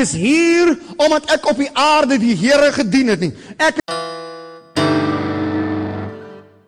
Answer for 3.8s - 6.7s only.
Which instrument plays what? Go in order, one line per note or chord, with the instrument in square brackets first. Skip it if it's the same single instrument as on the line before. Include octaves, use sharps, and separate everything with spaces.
[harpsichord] E3 F4
[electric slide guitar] G2 A3 [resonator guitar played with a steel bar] D3 G3 [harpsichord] E3 E4 A#5 [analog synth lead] D#4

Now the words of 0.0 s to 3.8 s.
is hier omdat ek op die aarde die Here gedien het nie. Ek